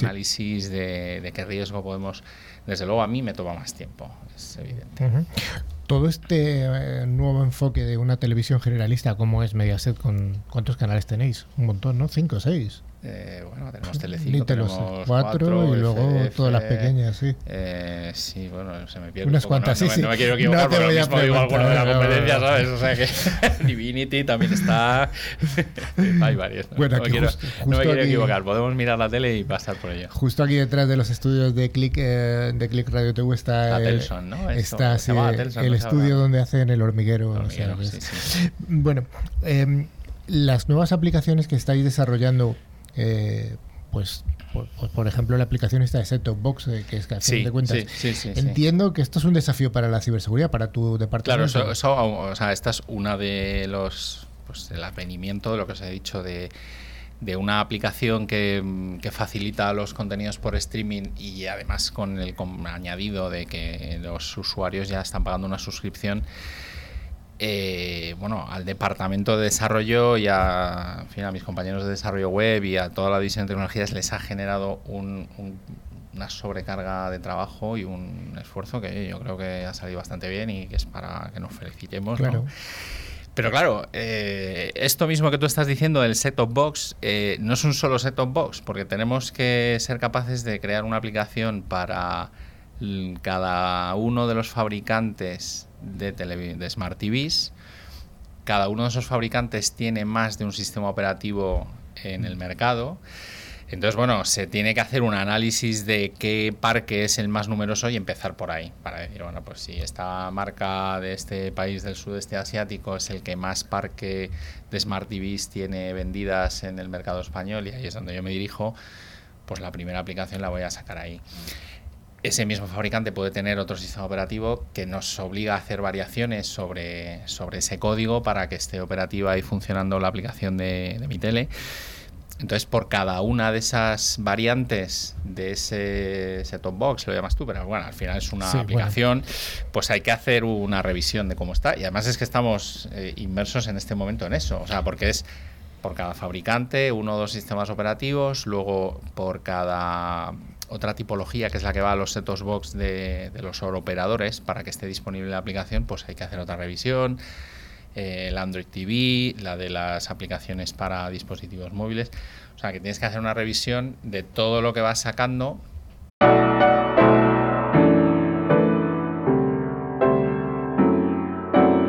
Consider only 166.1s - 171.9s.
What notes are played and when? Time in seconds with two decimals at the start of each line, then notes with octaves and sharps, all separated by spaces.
166.21 B1 B2 A3 E4 D5 F#5
166.60 D5 F#5
166.97 B1 B2 A3 E4 C5 E5
167.73 F#2 E3 A3 D4
168.49 F#2 E3 A3 D4 B4 D5
169.26 D2 C3 G3
170.01 D2 C3 G3 C5 E5
170.78 F#2 F#3 A3 C4 E4
171.54 F#2 F#3 A3 C4 E4 D5 F#5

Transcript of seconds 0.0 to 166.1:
análisis de, de qué riesgo podemos, desde luego a mí me toma más tiempo, es evidente. Todo este eh, nuevo enfoque de una televisión generalista como es Mediaset, con ¿cuántos canales tenéis? Un montón, ¿no? ¿Cinco o seis? Eh, bueno, tenemos Telecinco, tenemos cuatro y luego FF, todas las pequeñas, sí. eh, sí, bueno, se me pierde. Unas un poco, cuantas, no, sí, no, sí. me- no me quiero No equivocar, te pero lo mismo digo alguno de la no, competencia, no, ¿sabes? O sea que Divinity también está. Hay varias. ¿no? Bueno, no me quiero, justo- no me quiero aquí- equivocar. Podemos mirar la tele y pasar por ello. Justo aquí detrás de los estudios de Click, eh, de Click Radio TV está, Atelson, ¿no? Esto, está sí, Atelson, el no estudio donde hacen el hormiguero. o sea, Hormiguero, que es- sí, sí. Bueno, em, las nuevas aplicaciones que estáis desarrollando, eh, pues, por, por- por ejemplo, la aplicación esta de Set-Top Box, eh, que es que a fin Sí, de cuentas, sí, sí, entiendo que esto es un desafío para la ciberseguridad, para tu Claro, departamento. eso, eso, o sea, esta es una de los, pues, el advenimiento de lo que os he dicho de, de una aplicación que, que facilita los contenidos por streaming y además con el con añadido de que los usuarios ya están pagando una suscripción. Eh, bueno, al departamento de desarrollo y a, en fin, a mis compañeros de desarrollo web y a toda la división de tecnologías les ha generado un- un- una sobrecarga de trabajo y un esfuerzo que yo creo que ha salido bastante bien y que es para que nos felicitemos. Pero claro, eh, esto mismo que tú estás diciendo del set-top box eh, no es un solo set-top box, porque tenemos que ser capaces de crear una aplicación para cada uno de los fabricantes de, televi- de Smart TVs. Cada uno de esos fabricantes tiene más de un sistema operativo en el mercado. Entonces, bueno, se tiene que hacer un análisis de qué parque es el más numeroso y empezar por ahí, para decir, bueno, pues si esta marca de este país del sudeste asiático es el que más parque de Smart TVs tiene vendidas en el mercado español y ahí es donde yo me dirijo, pues la primera aplicación la voy a sacar ahí. Ese mismo fabricante puede tener otro sistema operativo que nos obliga a hacer variaciones sobre, sobre ese código para que esté operativa y funcionando la aplicación de, de mi tele. Entonces, por cada una de esas variantes de ese set-top box, lo llamas tú, pero bueno, al final es una Sí, bueno. aplicación, pues hay que hacer una revisión de cómo está. Y además es que estamos eh, inmersos en este momento en eso, o sea, porque es por cada fabricante, uno o dos sistemas operativos, luego por cada otra tipología que es la que va a los set-top box de, los operadores para que esté disponible la aplicación, pues hay que hacer otra revisión eh, el Android TV, la de las aplicaciones para dispositivos móviles. O sea, que tienes que hacer una revisión de todo lo que vas sacando,